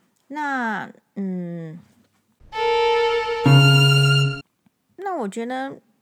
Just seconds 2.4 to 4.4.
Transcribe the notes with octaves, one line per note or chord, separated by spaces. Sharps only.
A4 A#4
C#3 F6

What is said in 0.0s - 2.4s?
那，嗯。